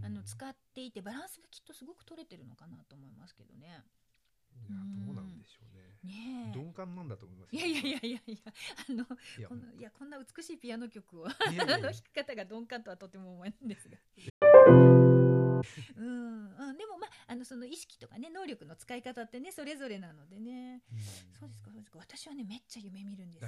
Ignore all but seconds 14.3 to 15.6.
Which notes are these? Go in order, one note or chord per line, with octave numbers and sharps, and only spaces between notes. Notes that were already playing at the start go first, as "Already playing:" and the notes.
D5
C5
C3 F3 B4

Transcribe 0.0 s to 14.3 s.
あの使っていてバランスがきっとすごく取れてるのかなと思いますけどね。いやどうなんでしょうね。ねえ。鈍感なんだと思いますいやいやいやいやいやあのいや。このいやこんな美しいピアノ曲をあの弾き方が鈍感とはとても思えないんですが、